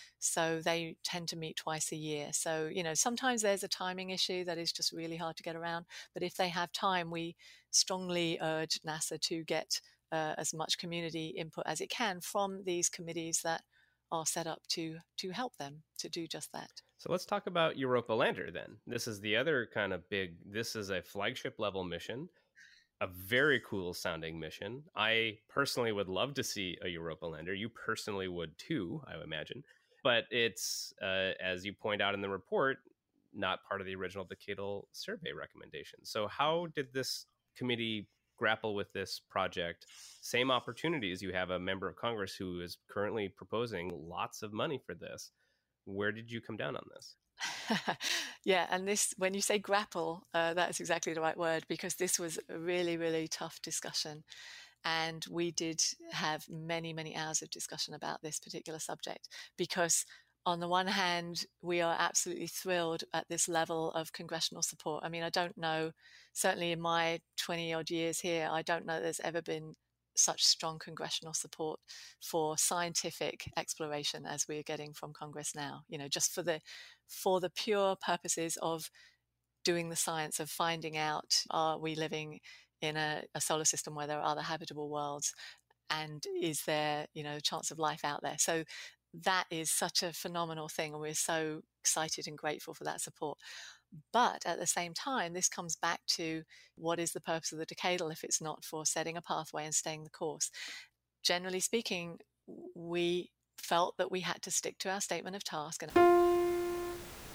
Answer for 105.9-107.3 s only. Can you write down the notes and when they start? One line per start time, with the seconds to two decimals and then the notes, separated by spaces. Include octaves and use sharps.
105.96 F4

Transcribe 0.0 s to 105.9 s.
So they tend to meet twice a year. So, you know, sometimes there's a timing issue that is just really hard to get around. But if they have time, we strongly urge NASA to get uh, as much community input as it can from these committees that are set up to to help them to do just that. So let's talk about Europa Lander then. This is the other kind of big this is a flagship level mission a very cool sounding mission. I personally would love to see a Europa lander. You personally would too, I imagine. But it's, uh, as you point out in the report, not part of the original decadal survey recommendation. So, how did this committee grapple with this project? Same opportunities. You have a member of Congress who is currently proposing lots of money for this. Where did you come down on this? yeah, and this, when you say grapple, uh, that's exactly the right word because this was a really, really tough discussion. And we did have many, many hours of discussion about this particular subject because, on the one hand, we are absolutely thrilled at this level of congressional support. I mean, I don't know, certainly in my 20 odd years here, I don't know there's ever been such strong congressional support for scientific exploration as we're getting from Congress now. You know, just for the for the pure purposes of doing the science of finding out are we living in a, a solar system where there are other habitable worlds and is there you know a chance of life out there so that is such a phenomenal thing and we're so excited and grateful for that support but at the same time, this comes back to what is the purpose of the decadal if it's not for setting a pathway and staying the course. Generally speaking, we felt that we had to stick to our statement of task, and